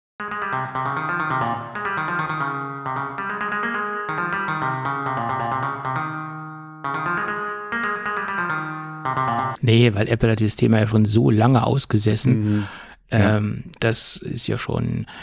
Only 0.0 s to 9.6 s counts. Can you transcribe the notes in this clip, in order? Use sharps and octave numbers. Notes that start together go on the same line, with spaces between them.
G#3
G#3
G3
C3
C3
C#3
D#3
F3
D#3
C3
A#2
G#3
G3
D#3
F3
D#3
D#3
C#3
C3
C#3
G3
G#3
G#3
G#3
A#3
G#3
D#3
F3
G3
D#3
C3
C#3
C3
A#2
C3
A#2
C3
C#3
C3
D#3
C#3
D#3
F3
G#3
G#3
A#3
G#3
G#3
G3
G3
F3
D#3
C3
C3
A#2
C3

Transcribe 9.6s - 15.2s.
Nee, weil Apple hat dieses Thema ja schon so lange ausgesessen. Mhm. Ähm, Das ist ja schon,